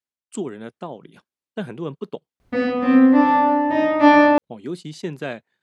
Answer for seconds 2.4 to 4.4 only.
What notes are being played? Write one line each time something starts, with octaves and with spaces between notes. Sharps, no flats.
B3
C4
D4
D#4
D4